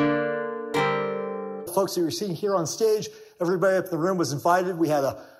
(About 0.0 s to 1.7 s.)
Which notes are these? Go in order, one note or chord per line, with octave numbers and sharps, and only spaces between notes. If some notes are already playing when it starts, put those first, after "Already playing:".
Already playing: D3 A#3 D4
D3 G3 C4 A#4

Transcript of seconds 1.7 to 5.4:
folks that you're seeing here on stage, everybody up in the room was invited. We had a,